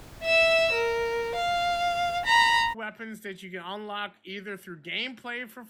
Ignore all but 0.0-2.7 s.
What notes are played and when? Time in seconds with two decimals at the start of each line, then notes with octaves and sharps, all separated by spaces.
0.24 E5 E6
0.73 A#4
1.36 F5
2.25 A#5 B5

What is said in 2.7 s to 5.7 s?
weapons that you can unlock either through gameplay for